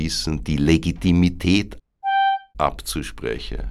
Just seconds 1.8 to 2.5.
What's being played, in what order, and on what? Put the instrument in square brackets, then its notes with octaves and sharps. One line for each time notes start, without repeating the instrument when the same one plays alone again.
[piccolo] G5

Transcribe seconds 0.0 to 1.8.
wissen, die Legitimität